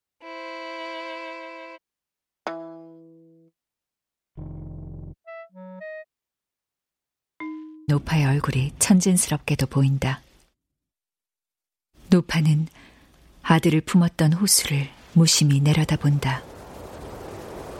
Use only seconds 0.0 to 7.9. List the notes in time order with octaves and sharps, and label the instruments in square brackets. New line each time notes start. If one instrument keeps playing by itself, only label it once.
[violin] E4 C5
[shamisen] E3
[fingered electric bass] F1 D#3
[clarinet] E5
F#3
D#5
[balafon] D#4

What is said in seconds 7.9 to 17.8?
노파의 얼굴이 천진스럽게도 보인다. 노파는 아들을 품었던 호수를 무심히 내려다본다.